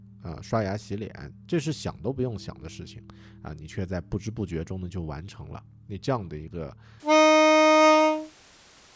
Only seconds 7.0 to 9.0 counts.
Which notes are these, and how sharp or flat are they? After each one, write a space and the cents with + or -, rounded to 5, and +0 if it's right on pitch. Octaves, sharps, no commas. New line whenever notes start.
D#4 -5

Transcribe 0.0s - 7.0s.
啊刷牙洗脸，这是想都不用想的事情啊，你却在不知不觉中呢就完成了。那这样的一个